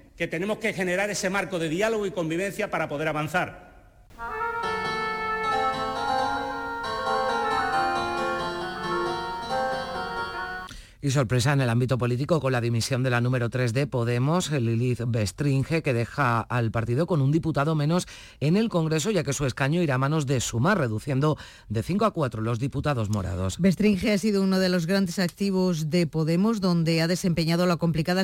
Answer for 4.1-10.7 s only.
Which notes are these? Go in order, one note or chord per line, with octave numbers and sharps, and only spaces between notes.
A#3
A4
A#4
A#4
F#3 A#3 A4
F#3 A#3
C#4
A3 C4
A3 C4
A#3 C#4 A#4
C4 C5
A#3 C#4
A#4
C5
A#4
A3 C4 C5
A#4
A3 C4
C5
A#3 C#4 A#4
A4
C4 D#4
F#4
C4 D#4 F4
A#3 C#4
A3 C4
F3 A3
F#3 F#4
A4
F3 A3
A#4
F#3 A#3
A#3
A3 C4 C5
F#3 A#3
C5
F#3 A#4
A#4
F#3
F4
F#4